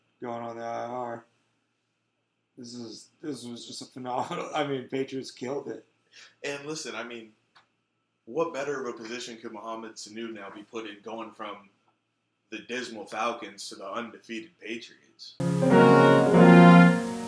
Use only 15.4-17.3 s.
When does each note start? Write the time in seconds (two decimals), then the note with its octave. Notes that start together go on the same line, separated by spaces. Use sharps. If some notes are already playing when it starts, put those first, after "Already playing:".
Already playing: C#3 F3
15.62 C4
15.70 C#3 F#3 G#3 A#3 C#4 F#4 A#4
16.26 G#3
16.33 F3 F#3 A#3 C4 F4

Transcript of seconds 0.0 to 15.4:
going on the IR, This is this was just a phenomenal. I mean, Patriots killed it. And listen, I mean, what better of a position could Mohamed Sanu now be put in going from the dismal Falcons to the undefeated Patriots?